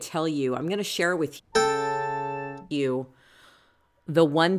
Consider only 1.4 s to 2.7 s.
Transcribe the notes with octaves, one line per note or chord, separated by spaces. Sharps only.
C#3 A4 G5 A5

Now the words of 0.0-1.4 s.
to tell you, I'm going to share with